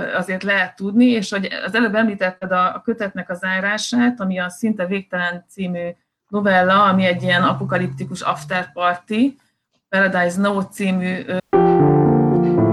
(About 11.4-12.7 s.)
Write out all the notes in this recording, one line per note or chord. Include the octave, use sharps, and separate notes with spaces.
F3 G4
D3
A#3
F3
A2